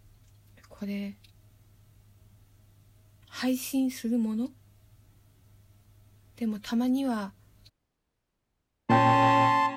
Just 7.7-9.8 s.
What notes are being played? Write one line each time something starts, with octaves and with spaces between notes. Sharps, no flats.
A#2 C#4 G5 A5 C6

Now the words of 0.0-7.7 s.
これ、配信するもの？でもたまには